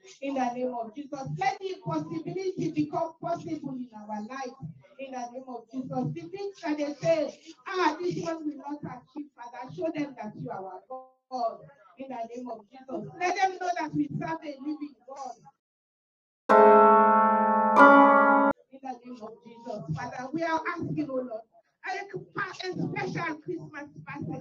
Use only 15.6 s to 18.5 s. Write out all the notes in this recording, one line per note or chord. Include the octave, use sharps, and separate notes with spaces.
G#3 A3 C5
C#4 B5 D6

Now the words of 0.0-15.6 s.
in the name of Jesus. Let the possibility become possible in our life, in the name of Jesus. The things that they say, ah, this one will not achieve, Father, show them that you are our God. In the name of Jesus. Let them know that we serve a living God